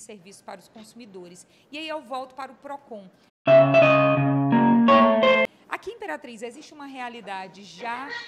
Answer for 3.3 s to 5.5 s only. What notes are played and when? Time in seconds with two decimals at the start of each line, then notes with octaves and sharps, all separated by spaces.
3.47 C#3 E5
3.74 E5
3.82 C#3 D#5
4.17 C#3
4.52 A#3
4.88 A3 C#5
5.23 C5